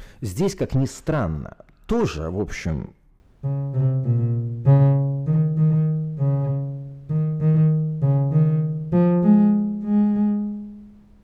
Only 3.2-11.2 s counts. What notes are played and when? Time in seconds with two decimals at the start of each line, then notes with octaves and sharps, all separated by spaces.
3.44 C#3
3.74 C3
4.04 A#2
4.66 C#3
5.27 D#3
5.57 D#3
6.19 C#3
7.10 D#3
7.40 D#3
8.02 C#3
8.32 D#3
8.93 F3
9.23 G#3
9.84 G#3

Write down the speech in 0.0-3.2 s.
Здесь, как ни странно, тоже, в общем,